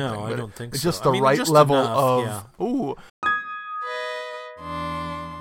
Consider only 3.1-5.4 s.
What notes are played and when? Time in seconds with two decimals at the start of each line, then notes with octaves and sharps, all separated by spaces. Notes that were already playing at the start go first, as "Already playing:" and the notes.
3.23 D#6 G#6
3.84 B4 D#5
4.62 E2 D4 C6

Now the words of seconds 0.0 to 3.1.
No. I don't think it's so. just I the mean, right just level enough, of yeah. ooh,